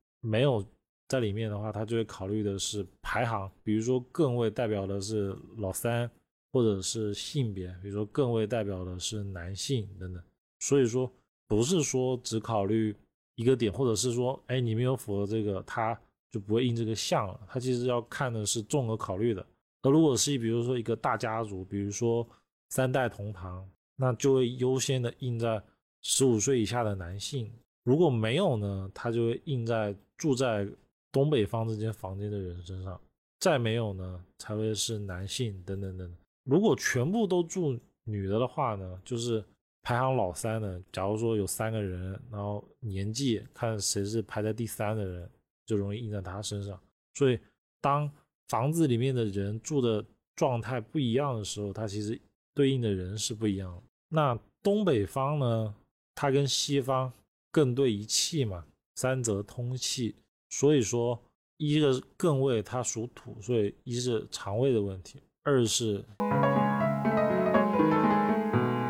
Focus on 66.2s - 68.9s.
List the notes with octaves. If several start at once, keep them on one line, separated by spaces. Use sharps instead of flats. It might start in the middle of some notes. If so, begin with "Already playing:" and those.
Already playing: G#3 B4
C#3 B4
C#5
G#3
C#3 E5
A3
E5
D#5
F#3
E5
D#5
G#3 C#5
B4
D#3
A4
G#3
G#4
A3
B2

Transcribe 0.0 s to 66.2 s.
没有在里面的话，他就会考虑的是排行，比如说艮位代表的是老三。或者是性别，比如说更为代表的是男性等等，所以说不是说只考虑一个点，或者是说，哎，你没有符合这个，他就不会印这个像了。他其实要看的是综合考虑的。而如果是比如说一个大家族，比如说三代同堂，那就会优先的印在十五岁以下的男性。如果没有呢，他就会印在住在东北方这间房间的人身上。再没有呢，才会是男性等等等等。如果全部都住女的的话呢，就是排行老三的。假如说有三个人，然后年纪看谁是排在第三的人，就容易印在他身上。所以，当房子里面的人住的状态不一样的时候，它其实对应的人是不一样的。那东北方呢，它跟西方更对一气嘛，三则通气，所以说一个艮位它属土，所以一是肠胃的问题，二是